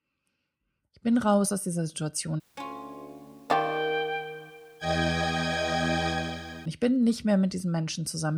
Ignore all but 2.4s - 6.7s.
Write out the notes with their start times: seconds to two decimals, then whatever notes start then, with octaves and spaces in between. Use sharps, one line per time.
2.57 D2 C#4 F4
3.50 D#3 D4 F4 G4 A#4 D5 G5 A5
4.79 E2 D#5 G5 G#6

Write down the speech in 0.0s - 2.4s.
Ich bin raus aus dieser Situation.